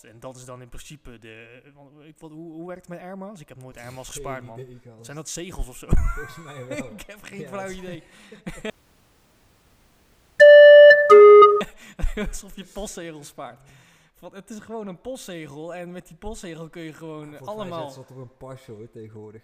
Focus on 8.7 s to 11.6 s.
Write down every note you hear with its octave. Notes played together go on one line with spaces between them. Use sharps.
D5
G#4